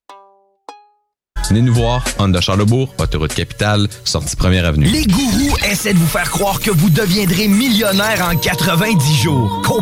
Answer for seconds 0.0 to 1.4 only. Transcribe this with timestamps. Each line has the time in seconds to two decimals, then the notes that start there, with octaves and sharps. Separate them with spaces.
0.09 G3
0.69 G#4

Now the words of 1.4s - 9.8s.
Venez nous voir, Honda Charlebourg, autoroute capitale, sortie première avenue. Les gourous essaient de vous faire croire que vous deviendrez millionnaire en 90 jours, qu'on